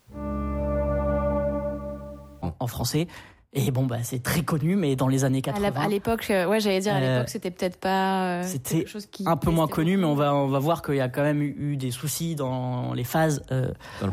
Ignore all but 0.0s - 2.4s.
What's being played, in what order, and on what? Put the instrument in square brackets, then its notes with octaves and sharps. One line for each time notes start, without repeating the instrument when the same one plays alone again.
[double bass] C#2 D4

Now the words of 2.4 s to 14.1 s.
en français. Et bon, bah, c'est très connu, mais dans les années À la- 80, À l'époque, euh, ouais, j'allais dire, à Euh, l'époque, c'était peut-être pas. euh, c'était quelque chose qui un peu moins connu, mais on va, on va voir qu'il y a quand même eu, eu des soucis dans les phases euh, dans le